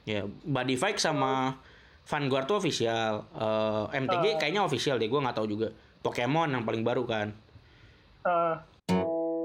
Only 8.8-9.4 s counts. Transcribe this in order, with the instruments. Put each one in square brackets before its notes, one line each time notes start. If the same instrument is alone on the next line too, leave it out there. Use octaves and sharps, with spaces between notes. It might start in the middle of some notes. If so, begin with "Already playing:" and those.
[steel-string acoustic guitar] F#2 F#3 [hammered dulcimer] E3